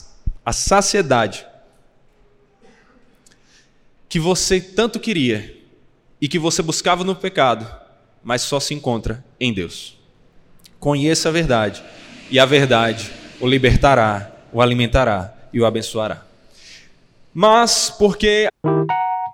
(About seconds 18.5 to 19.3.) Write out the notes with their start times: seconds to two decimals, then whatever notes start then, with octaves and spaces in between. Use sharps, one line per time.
18.64 D#3 E4 G4
18.89 F#5 A#5